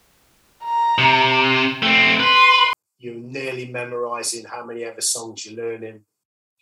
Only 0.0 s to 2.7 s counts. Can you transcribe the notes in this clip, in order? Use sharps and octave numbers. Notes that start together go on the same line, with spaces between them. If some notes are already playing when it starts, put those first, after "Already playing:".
A#5
C3
A3 C4 G5
B4 C6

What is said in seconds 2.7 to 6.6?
you're nearly memorizing how many ever songs you're learning.